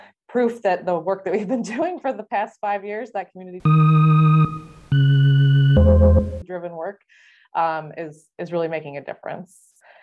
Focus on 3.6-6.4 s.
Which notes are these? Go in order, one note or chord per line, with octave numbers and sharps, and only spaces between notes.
D#3 D#6
C#3 F#6
E2 G#3 C5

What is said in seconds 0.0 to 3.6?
proof that the work that we've been doing for the past five years, that community